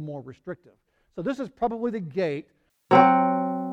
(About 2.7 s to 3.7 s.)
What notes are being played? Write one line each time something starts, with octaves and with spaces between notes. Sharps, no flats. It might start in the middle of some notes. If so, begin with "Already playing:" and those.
F#3 C4 F#4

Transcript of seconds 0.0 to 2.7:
more restrictive. So this is probably the gate